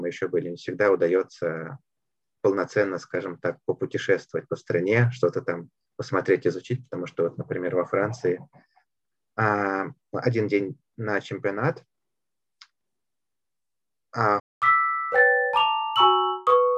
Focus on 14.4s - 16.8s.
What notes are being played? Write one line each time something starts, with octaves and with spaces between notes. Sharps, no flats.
D6 E6 B6
B4 C#5 G5 A6
A5 A#5 D6 F7
F#4 G#5 A#5 C#6 E6 F#7
B4 C#6 D#6